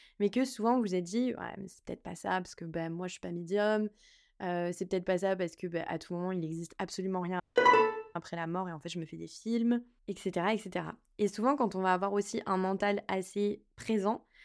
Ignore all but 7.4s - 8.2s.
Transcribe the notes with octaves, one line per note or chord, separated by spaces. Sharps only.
B4
B5
A4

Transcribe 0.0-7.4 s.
mais que souvent vous êtes dit, c'est peut-être pas ça parce que ben, moi je suis pas médium, euh, c'est peut-être pas ça parce que bah, à tout moment il n'existe absolument rien